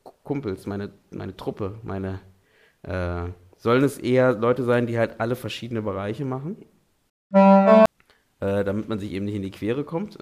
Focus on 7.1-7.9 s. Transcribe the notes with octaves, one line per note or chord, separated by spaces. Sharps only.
G3
A3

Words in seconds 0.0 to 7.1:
Kumpels, meine, meine Truppe, meine äh, sollen es eher Leute sein, die halt alle verschiedene Bereiche machen,